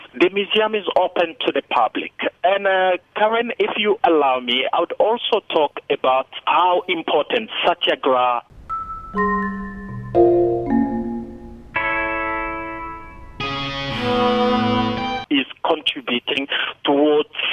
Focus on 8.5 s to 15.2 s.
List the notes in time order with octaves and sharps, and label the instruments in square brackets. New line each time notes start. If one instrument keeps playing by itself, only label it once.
[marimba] E6
G3 G#4 C6 A#6
A6
B2
F4 A#4 C5 D5 E5 F5
A#3 C#4
[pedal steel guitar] E4 A4 C#5
[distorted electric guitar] C#4 G#4
[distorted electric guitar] A2 [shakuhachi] B3
[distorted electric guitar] G5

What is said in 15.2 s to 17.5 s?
is contributing towards